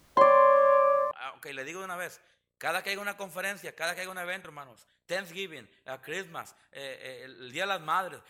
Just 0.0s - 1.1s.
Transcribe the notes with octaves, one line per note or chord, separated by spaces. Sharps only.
C#5 D5 C6